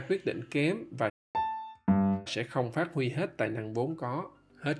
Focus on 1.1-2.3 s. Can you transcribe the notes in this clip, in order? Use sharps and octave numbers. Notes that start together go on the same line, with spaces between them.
A5
G2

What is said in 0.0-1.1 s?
quyết định kém và